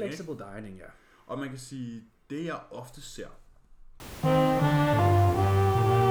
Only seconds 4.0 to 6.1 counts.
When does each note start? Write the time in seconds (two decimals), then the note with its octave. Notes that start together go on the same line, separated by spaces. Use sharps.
4.23 D#3 C4
4.62 D3 D4
4.93 A2
4.99 G2 F4
5.28 F2
5.37 G2 G4
5.75 A#2
5.83 A2
5.91 A#2